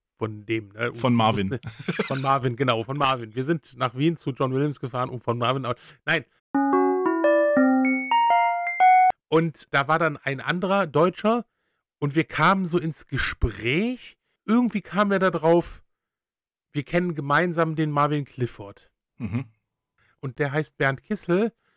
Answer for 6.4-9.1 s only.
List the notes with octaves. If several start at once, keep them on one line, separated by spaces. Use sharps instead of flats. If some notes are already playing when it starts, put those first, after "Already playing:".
C#4
F#4
E4
D5
C4
C#7
A#5
F5
C7
F#5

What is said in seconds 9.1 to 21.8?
und da war dann ein anderer Deutscher und wir kamen so ins Gespräch. Irgendwie kamen wir da drauf, wir kennen gemeinsam den Marvin Clifford. Mhm. Und der heißt Bernd Kissel.